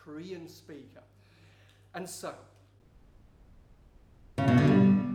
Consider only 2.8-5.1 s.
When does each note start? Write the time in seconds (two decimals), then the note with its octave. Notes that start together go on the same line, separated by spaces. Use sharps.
4.38 C#3
4.48 B2
4.58 D3
4.67 G3